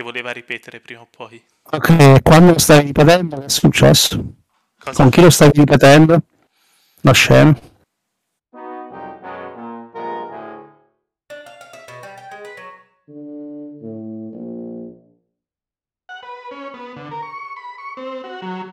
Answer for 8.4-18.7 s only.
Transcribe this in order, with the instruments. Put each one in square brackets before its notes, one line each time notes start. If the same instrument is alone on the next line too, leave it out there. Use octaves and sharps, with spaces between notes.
[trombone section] B3 D#4 F#4
C2 F2 F#3 D#4 G4
F#2 B2 F#3 G#3 B3
A#2
A#1 G2 G#3 B3 F4 A#4
D2 A2 G#4
[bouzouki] D4
F5
F5
E5
B2
G3
G5
G#3
B4
F#3
[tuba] D3
A2
A#1
[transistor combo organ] F#5
B4
C#4
B3
D3
A#4
C#6
B5
C#6
C4
F#4
F#3